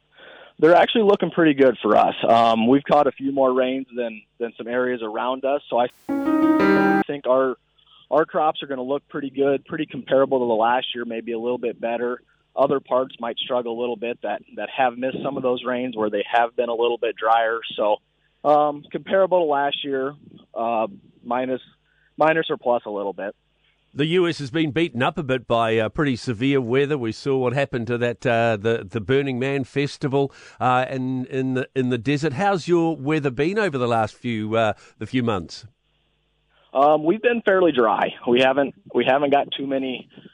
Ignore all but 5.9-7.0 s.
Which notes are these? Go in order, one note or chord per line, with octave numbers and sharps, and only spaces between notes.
C#4
D#4
D#4
G3
G3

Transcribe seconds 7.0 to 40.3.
think our our crops are going to look pretty good, pretty comparable to the last year, maybe a little bit better. Other parts might struggle a little bit that that have missed some of those rains where they have been a little bit drier. So um, comparable to last year, uh, minus minus or plus a little bit. The US has been beaten up a bit by uh, pretty severe weather. We saw what happened to that uh, the the Burning Man festival uh, in in the in the desert. How's your weather been over the last few uh, the few months? Um, we've been fairly dry. We haven't we haven't got too many